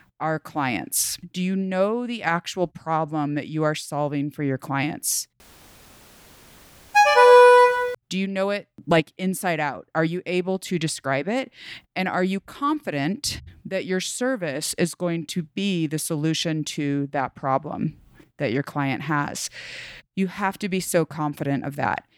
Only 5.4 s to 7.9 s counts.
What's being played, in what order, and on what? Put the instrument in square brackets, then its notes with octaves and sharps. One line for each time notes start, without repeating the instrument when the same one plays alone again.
[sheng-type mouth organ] G#5
D5
B4